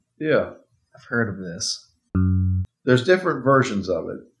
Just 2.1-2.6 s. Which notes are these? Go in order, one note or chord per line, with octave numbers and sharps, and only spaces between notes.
F#2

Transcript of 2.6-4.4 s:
There's different versions of it.